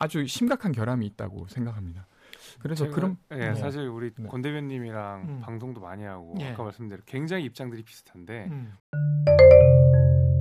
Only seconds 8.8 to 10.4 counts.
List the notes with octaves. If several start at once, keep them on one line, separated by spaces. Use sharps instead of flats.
D3
F2 D5
C5
D5
C3
F2